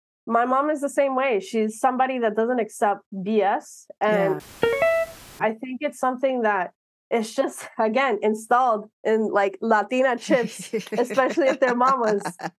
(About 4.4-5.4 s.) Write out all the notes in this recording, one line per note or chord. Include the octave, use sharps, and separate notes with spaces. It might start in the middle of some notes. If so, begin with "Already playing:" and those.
A#4
C#5
E5